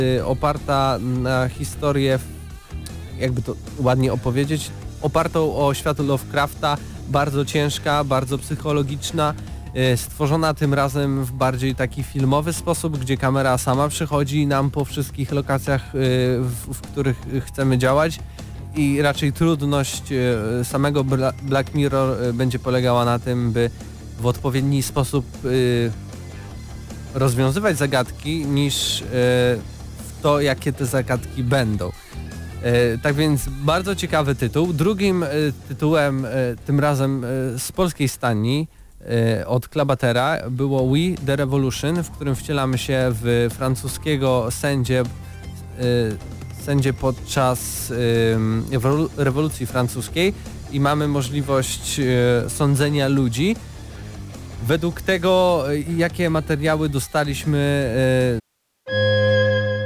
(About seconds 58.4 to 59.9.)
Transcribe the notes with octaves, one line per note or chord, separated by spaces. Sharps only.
G#2 C5 G#6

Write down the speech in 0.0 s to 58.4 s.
e, oparta na historię, jakby to ładnie opowiedzieć, opartą o świat Lovecrafta, bardzo ciężka, bardzo psychologiczna, e, stworzona tym razem w bardziej taki filmowy sposób, gdzie kamera sama przychodzi nam po wszystkich lokacjach, w, których chcemy działać i raczej trudność samego Bla- Black Mirror będzie polegała na tym, by w odpowiedni sposób e, rozwiązywać zagadki niż e, w to, jakie te zagadki będą. E, tak więc bardzo ciekawy tytuł. Drugim e, tytułem, e, tym razem e, z polskiej stani od Klabatera było We The Revolution, w którym wcielamy się w francuskiego sędzie, sędzie podczas rewolu- rewolucji francuskiej i mamy możliwość sądzenia ludzi. Według tego, e, jakie materiały dostaliśmy